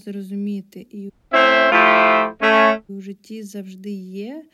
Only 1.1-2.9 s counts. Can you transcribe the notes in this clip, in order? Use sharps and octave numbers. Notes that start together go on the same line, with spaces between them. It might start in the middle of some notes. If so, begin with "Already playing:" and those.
A3 C4 C#4 E4 C5 E5
F3 A3 E4 F4 G4 C5
A3 C#4